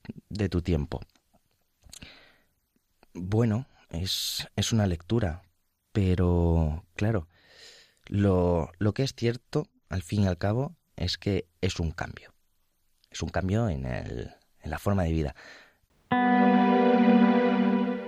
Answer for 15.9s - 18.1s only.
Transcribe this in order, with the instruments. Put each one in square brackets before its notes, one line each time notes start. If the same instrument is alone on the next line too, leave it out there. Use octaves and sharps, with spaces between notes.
[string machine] G3 A#3 B4 [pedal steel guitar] B3